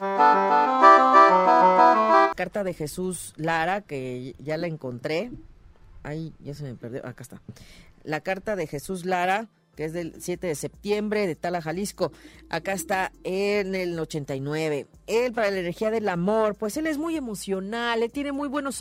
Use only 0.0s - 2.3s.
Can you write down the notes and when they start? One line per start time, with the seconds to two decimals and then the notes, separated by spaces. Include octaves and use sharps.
0.01 G3
0.17 B3 D4 A4
0.33 G3
0.49 B3 D4 A4
0.65 C4
0.81 E4 G4 D5
0.97 C4
1.13 E4 G4 D5
1.29 F#3
1.45 B3 E4
1.61 F#3
1.77 B3 E4
1.94 A3
2.09 E4 G4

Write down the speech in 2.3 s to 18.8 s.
carta de Jesús Lara, que ya la encontré. Ay, ya se me perdió, acá está. La carta de Jesús Lara que es del 7 de septiembre de Tala, Jalisco. Acá está en el 89. Él para la energía del amor, pues él es muy emocional, él tiene muy buenos